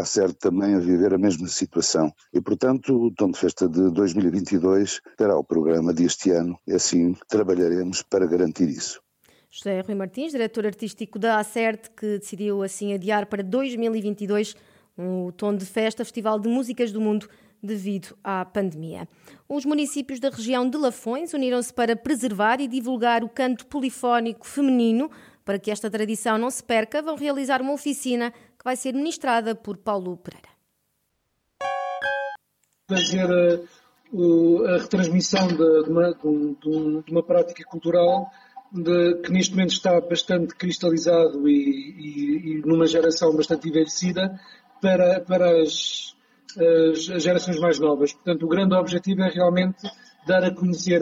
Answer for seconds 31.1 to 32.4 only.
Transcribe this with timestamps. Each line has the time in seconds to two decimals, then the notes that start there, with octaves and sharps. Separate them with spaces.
31.61 C#5 F#5 G5
32.02 C#5 G#5 G6 G#6